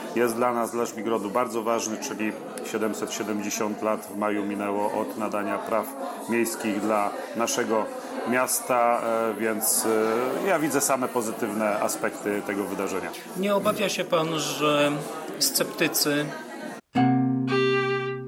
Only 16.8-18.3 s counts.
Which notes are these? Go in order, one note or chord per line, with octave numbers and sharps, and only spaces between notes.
C3 A#3 F#5
G4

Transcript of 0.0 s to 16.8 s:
jest dla nas, dla Żmigrodu bardzo ważny, czyli 770 lat w maju minęło od nadania praw miejskich dla naszego miasta, e, więc e, ja widzę same pozytywne aspekty tego wydarzenia. Nie obawia się pan, że sceptycy